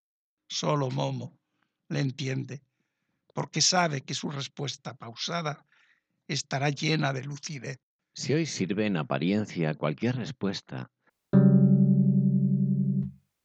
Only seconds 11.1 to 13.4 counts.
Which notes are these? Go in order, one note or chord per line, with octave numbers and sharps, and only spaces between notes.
C#3 F#3 G3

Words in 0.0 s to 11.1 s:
Solo Momo le entiende, porque sabe que su respuesta pausada estará llena de lucidez. Si hoy sirve en apariencia cualquier respuesta,